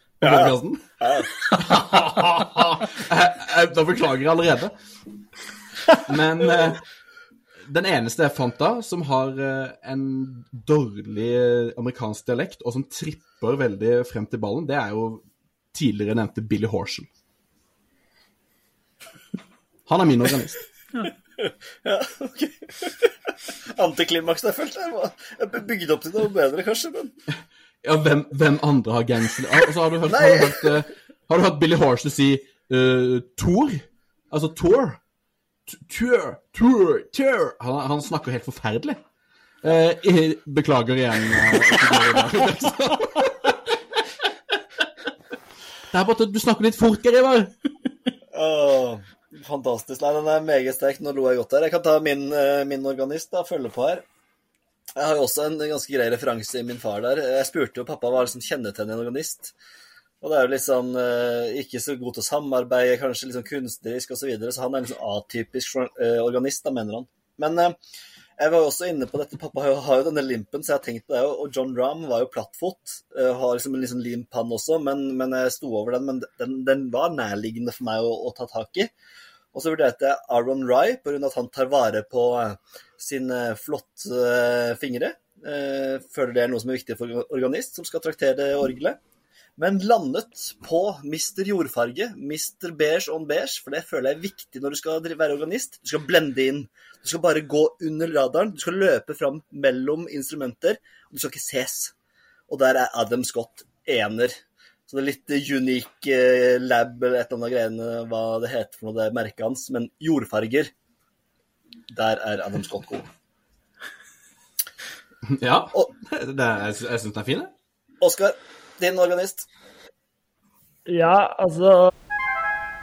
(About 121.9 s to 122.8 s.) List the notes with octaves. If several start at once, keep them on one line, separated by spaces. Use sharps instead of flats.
G#5
C6
G5
E5
G#5